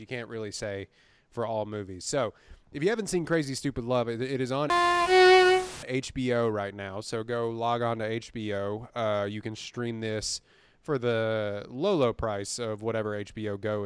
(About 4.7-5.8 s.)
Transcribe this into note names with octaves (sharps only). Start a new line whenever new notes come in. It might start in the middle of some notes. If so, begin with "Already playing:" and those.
Already playing: F4
F#4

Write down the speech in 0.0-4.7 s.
you can't really say for all movies. So if you haven't seen Crazy Stupid Love, it, it is on